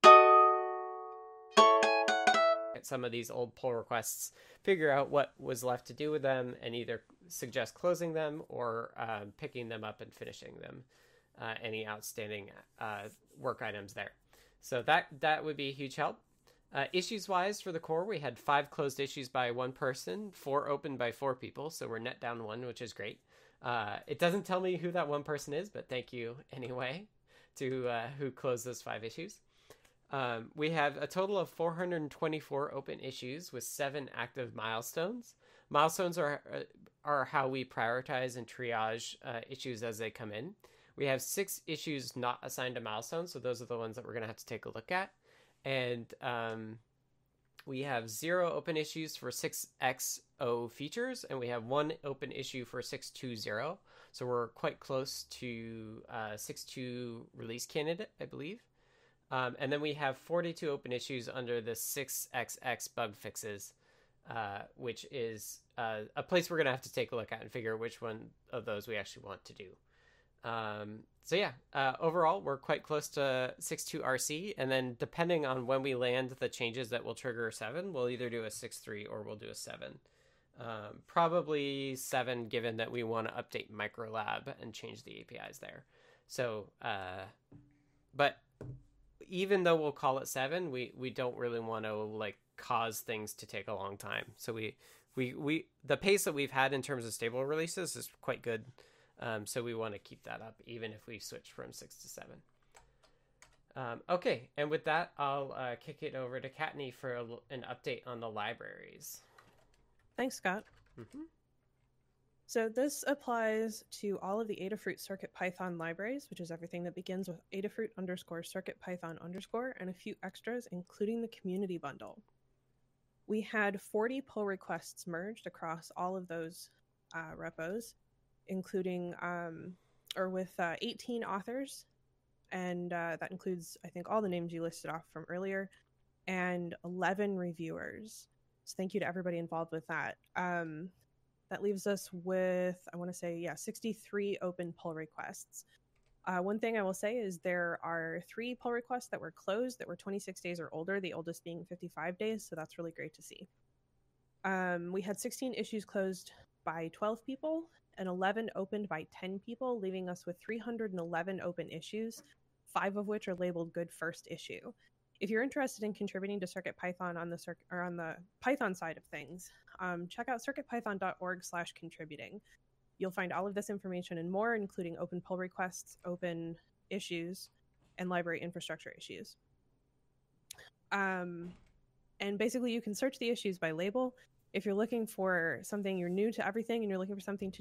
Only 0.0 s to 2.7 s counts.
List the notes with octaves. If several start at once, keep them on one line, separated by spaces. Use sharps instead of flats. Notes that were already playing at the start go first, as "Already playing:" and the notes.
F#4 A4 D#5 D#6
E4 A4 C#5 C#6
G#5
F#5
F#5
E5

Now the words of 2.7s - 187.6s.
at some of these old pull requests, figure out what was left to do with them, and either suggest closing them or uh, picking them up and finishing them. Uh, any outstanding uh, work items there. So that that would be a huge help. Uh, issues wise for the core, we had five closed issues by one person, four open by four people, so we're net down one, which is great. Uh, it doesn't tell me who that one person is, but thank you anyway to uh, who closed those five issues. Um, we have a total of 424 open issues with seven active milestones. Milestones are uh, are how we prioritize and triage uh, issues as they come in. We have six issues not assigned a milestone, so those are the ones that we're going to have to take a look at. And um, we have zero open issues for 6XO features, and we have one open issue for 620. So we're quite close to uh, 6.2 release candidate, I believe. Um, and then we have 42 open issues under the 6XX bug fixes, uh, which is uh, a place we're going to have to take a look at and figure which one of those we actually want to do. Um, so yeah, uh, overall we're quite close to 6.2 RC, and then depending on when we land the changes that will trigger seven, we'll either do a 6.3 or we'll do a seven. Um, probably seven, given that we want to update Microlab and change the APIs there. So, uh, but even though we'll call it seven, we we don't really want to like cause things to take a long time. So we we we the pace that we've had in terms of stable releases is quite good. Um, so we want to keep that up, even if we switch from six to seven. Um, okay, and with that, I'll uh, kick it over to Kattni for a, an update on the libraries. Thanks, Scott. Mm-hmm. So this applies to all of the Adafruit Circuit Python libraries, which is everything that begins with Adafruit underscore Circuit Python underscore and a few extras, including the community bundle. We had 40 pull requests merged across all of those uh, repos, including um, or with uh, 18 authors, and uh, that includes, I think, all the names you listed off from earlier, and 11 reviewers. So thank you to everybody involved with that. Um, that leaves us with, I want to say, yeah, 63 open pull requests. Uh, one thing I will say is there are three pull requests that were closed that were 26 days or older, the oldest being 55 days. So that's really great to see. Um, we had 16 issues closed by 12 people and 11 opened by 10 people, leaving us with 311 open issues, five of which are labeled good first issue if you're interested in contributing to Circuit Python on the circuit or on the Python side of things, um, check out circuitpython.org/contributing. You'll find all of this information and more, including open pull requests, open issues, and library infrastructure issues. Um, and basically, you can search the issues by label. If you're looking for something, you're new to everything, and you're looking for something to